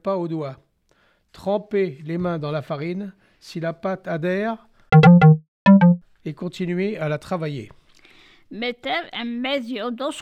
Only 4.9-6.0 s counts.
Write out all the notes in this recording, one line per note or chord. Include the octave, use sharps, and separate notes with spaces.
D#3
D#3
F3
D#3
G3
F3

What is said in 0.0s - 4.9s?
pas aux doigts. Trempez les mains dans la farine. Si la pâte adhère,